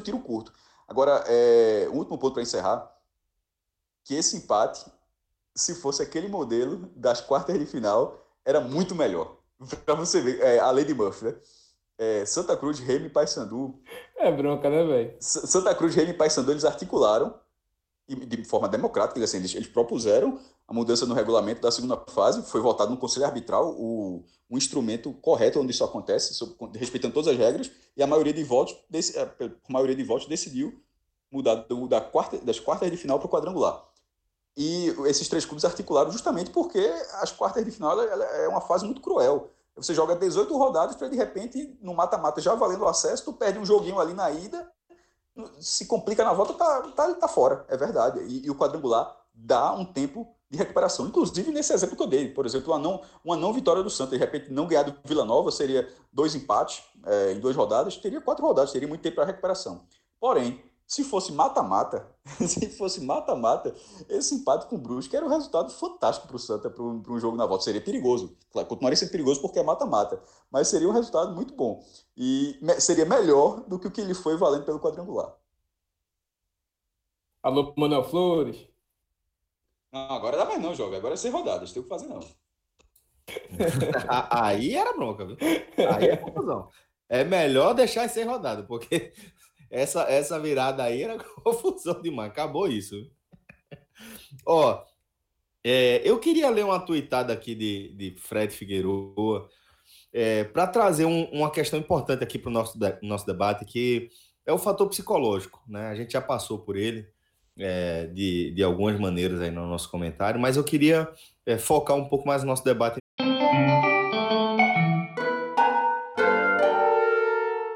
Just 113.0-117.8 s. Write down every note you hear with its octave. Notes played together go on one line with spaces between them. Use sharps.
C4
D4
C#3
D4
G4
A3
A3
F#5
E3
E4 B4
B4 G#5 A#5
G2 A4 B4 C5 F5
F#4 A4 A#4 D5 G5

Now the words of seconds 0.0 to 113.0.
tiro curto. Agora, é, um último ponto para encerrar, que esse empate, se fosse aquele modelo das quartas de final, era muito melhor. Pra você ver, é, a Lady Murphy, né? É, Santa Cruz, Remy e Paysandu. É bronca, né, velho? Santa Cruz, Remy e Paysandu, eles articularam de forma democrática, assim, eles, eles, propuseram a mudança no regulamento da segunda fase, foi votado no Conselho Arbitral o, o instrumento correto onde isso acontece, sobre, respeitando todas as regras, e a maioria de votos, desse, a maioria de votos decidiu mudar do, da quarta, das quartas de final para o quadrangular. E esses três clubes articularam justamente porque as quartas de final ela, é uma fase muito cruel. Você joga 18 rodadas para de repente, no mata-mata, já valendo o acesso, tu perde um joguinho ali na ida, se complica na volta, tá, tá, tá fora. É verdade. E, e o quadrangular dá um tempo de recuperação. Inclusive nesse exemplo que eu dei. Por exemplo, uma não, uma não vitória do Santos, de repente não ganhar do Vila Nova, seria dois empates é, em duas rodadas, teria quatro rodadas, teria muito tempo para recuperação. Porém, se fosse mata-mata, se fosse mata-mata, esse empate com o Brusque era um resultado fantástico para o Santa, para um jogo na volta. Seria perigoso. Claro, continuaria sendo perigoso porque é mata-mata, mas seria um resultado muito bom. E seria melhor do que o que ele foi valendo pelo quadrangular. Alô, Manuel Flores. Não, agora dá mais não, joga. Agora é sem rodadas, tem o que fazer não. Aí era bronca, viu? Aí é confusão. É melhor deixar sem rodada, porque essa, essa virada aí era confusão demais. Acabou isso. Ó, é, eu queria ler uma tweetada aqui de, de Fred Figueiredo é, para trazer um, uma questão importante aqui para o nosso, de, nosso debate, que é o fator psicológico. Né? A gente já passou por ele. é, de, de algumas maneiras aí no nosso comentário, mas eu queria é, focar um pouco mais o nosso debate